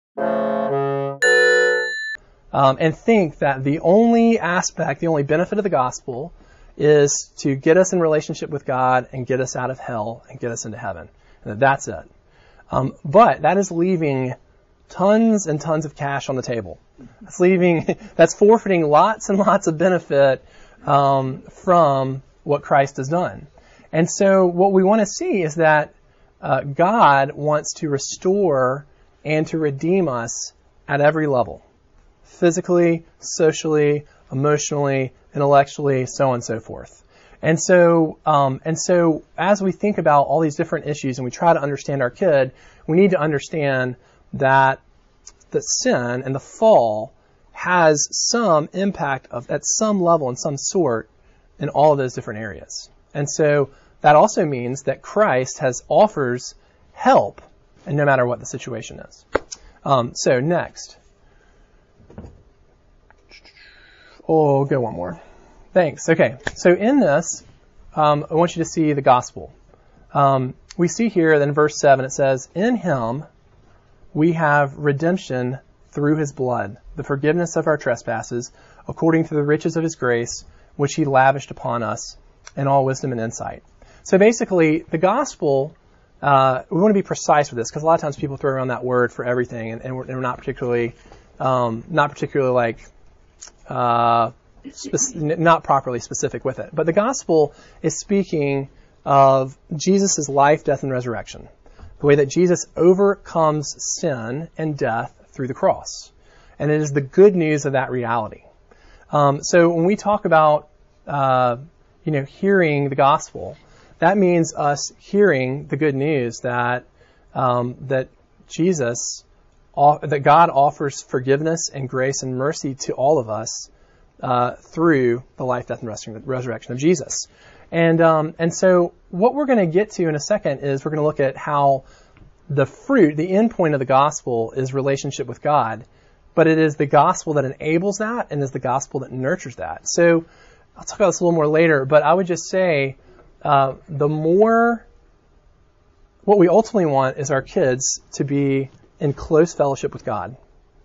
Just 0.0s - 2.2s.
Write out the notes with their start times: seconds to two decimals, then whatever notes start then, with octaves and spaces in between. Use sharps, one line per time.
0.18 C#3 F3 A3
0.68 C#3
1.22 F#3 A4 B4 A6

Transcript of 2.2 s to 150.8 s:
Um, and think that the only aspect, the only benefit of the gospel is to get us in relationship with God and get us out of hell and get us into heaven. and that that's it. Um, but that is leaving tons and tons of cash on the table. That's leaving, that's forfeiting lots and lots of benefit um, from what Christ has done. And so what we want to see is that uh, God wants to restore and to redeem us at every level. Physically, socially, emotionally, intellectually, so on and so forth. And so, um, and so, as we think about all these different issues and we try to understand our kid, we need to understand that the sin and the fall has some impact of at some level and some sort in all of those different areas. And so that also means that Christ has offers help, and no matter what the situation is. Um, so next, oh, go one more. Thanks. Okay, so in this, um, I want you to see the gospel. Um, we see here that in verse seven it says, "In Him we have redemption through His blood, the forgiveness of our trespasses, according to the riches of His grace, which He lavished upon us in all wisdom and insight." So basically, the gospel, uh, we want to be precise with this because a lot of times people throw around that word for everything, and, and, we're, and we're, not particularly, um, not particularly like, uh, spec- not properly specific with it. But the gospel is speaking of Jesus' life, death, and resurrection. The way that Jesus overcomes sin and death through the cross. And it is the good news of that reality. Um, so when we talk about, uh, you know, hearing the gospel, that means us hearing the good news that um, that Jesus, that God offers forgiveness and grace and mercy to all of us uh, through the life, death, and resurrection of Jesus. And um, and so what we're going to get to in a second is we're going to look at how the fruit, the end point of the gospel, is relationship with God, but it is the gospel that enables that, and is the gospel that nurtures that. So I'll talk about this a little more later, but I would just say uh, the more what we ultimately want is our kids to be in close fellowship with God.